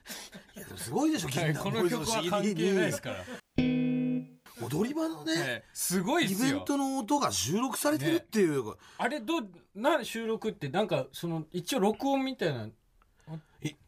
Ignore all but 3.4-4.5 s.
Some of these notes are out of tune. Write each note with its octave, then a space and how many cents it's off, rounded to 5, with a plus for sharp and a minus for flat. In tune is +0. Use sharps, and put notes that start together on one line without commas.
D#3 +0 B3 +35